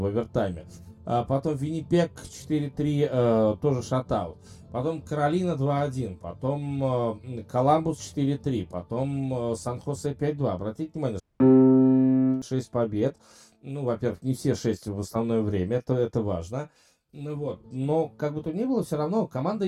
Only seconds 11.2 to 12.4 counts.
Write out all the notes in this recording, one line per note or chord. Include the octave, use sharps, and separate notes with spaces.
C3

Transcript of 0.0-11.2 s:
в овертайме, а потом Виннипек 4-3, э, тоже шатаут, потом Каролина 2-1, потом Коламбус 4-3, потом Сан-Хосе 5-2. Обратите внимание,